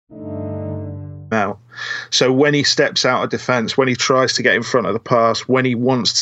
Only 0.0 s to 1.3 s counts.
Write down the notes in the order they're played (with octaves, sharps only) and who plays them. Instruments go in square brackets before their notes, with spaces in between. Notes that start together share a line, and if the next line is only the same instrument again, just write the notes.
[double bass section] G2 D3 [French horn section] A3 D#4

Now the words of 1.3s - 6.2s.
out. So when he steps out of defence, when he tries to get in front of the pass, when he wants